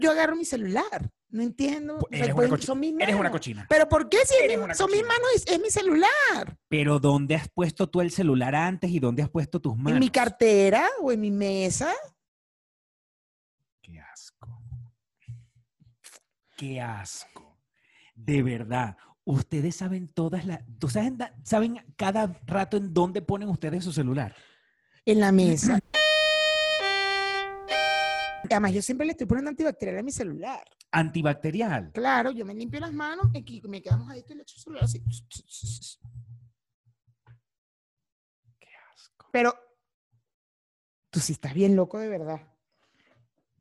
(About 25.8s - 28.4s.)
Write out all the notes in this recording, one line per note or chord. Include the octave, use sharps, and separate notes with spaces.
D#5
G4
D#5 G5